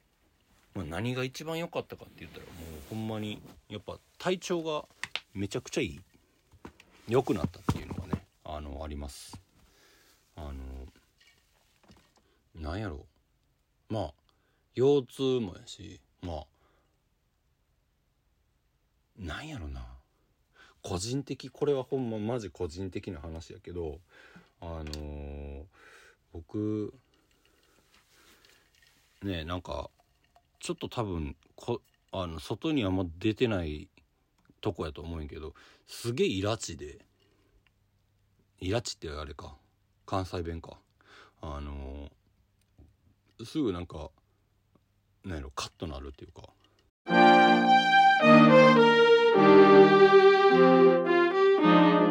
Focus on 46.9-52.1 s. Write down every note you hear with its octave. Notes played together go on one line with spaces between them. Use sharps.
F3 A#3 D4 G5
G5
D#3 A#3 D4 D#5
C5
A#4
D#3 G3 D4 G4
F3 C4
F4
G4
F3 G#3 D4 D#4